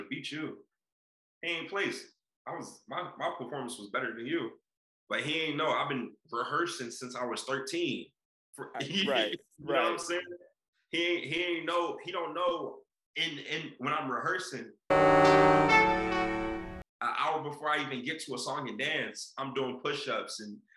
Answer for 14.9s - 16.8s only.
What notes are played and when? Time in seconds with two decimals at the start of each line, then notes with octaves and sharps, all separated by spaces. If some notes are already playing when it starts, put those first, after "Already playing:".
Already playing: G2 D#3 F#3
15.24 G4
15.67 A2 F#3 A4
16.11 F#4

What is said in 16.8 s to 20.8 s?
an hour before I even get to a song and dance, I'm doing push-ups and